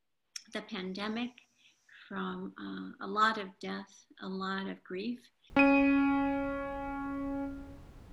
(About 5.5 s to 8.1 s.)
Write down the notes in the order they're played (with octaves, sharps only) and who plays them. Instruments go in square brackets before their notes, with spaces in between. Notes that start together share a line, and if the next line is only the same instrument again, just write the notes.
[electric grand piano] C#4 D#7